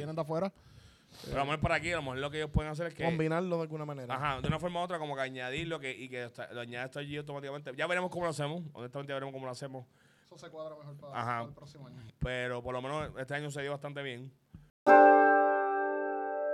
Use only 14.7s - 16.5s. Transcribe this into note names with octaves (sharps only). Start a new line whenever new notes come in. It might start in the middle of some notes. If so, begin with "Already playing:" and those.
D4 G4 A4 C5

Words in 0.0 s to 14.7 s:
vienen de afuera. Pero a lo mejor para aquí, a lo mejor lo que ellos pueden hacer es que. Combinarlo de alguna manera. Ajá, de una forma u otra, como que añadirlo que, y que esta- lo añade Star GG automáticamente. Ya veremos cómo lo hacemos. Honestamente, ya veremos cómo lo hacemos. Eso se cuadra mejor para, Ajá. para el próximo año. Pero por lo menos este año se dio bastante bien.